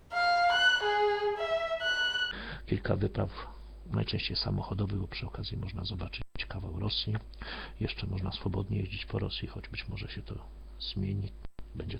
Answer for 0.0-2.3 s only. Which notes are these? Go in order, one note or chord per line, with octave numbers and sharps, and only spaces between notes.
F5
F#6
G#4
E5
F#6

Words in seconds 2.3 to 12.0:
kilka wypraw, najczęściej samochodowych, bo przy okazji można zobaczyć kawał Rosji. Jeszcze można swobodnie jeździć po Rosji, choć być może się to zmieni, będzie